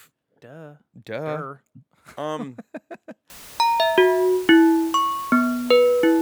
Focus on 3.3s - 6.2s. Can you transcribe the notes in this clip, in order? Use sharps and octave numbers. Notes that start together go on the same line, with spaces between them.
A#5
E5
F#4
E4
C#6
B3
B4
E4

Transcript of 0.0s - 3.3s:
Duh. Duh. Durr. Um,